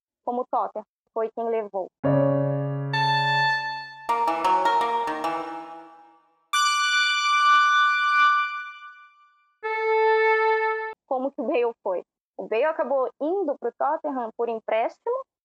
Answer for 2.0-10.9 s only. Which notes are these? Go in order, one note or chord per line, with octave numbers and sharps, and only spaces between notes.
C#3 C#5 D5
A5
A#3
E3
F#3
A#4
A#3
D#3
E3
D6 F#6
A4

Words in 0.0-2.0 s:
como o Tottenham, foi quem levou.